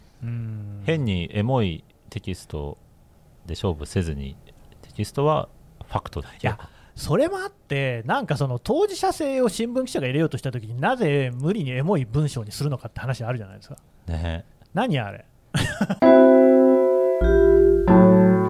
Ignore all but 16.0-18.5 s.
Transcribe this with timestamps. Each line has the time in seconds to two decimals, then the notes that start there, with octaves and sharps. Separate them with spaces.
16.02 C4 E4 F#4 C5
17.21 A#1 F4 G4
17.88 A2 F#3 F#4 A5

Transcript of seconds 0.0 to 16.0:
変にエモいテキストで勝負せずにテキストはファクトだいやそれもあって、なんかその当事者性を新聞記者が入れようとしたときになぜ無理にエモい文章にするのかって話あるじゃないですか。ね、何あれ？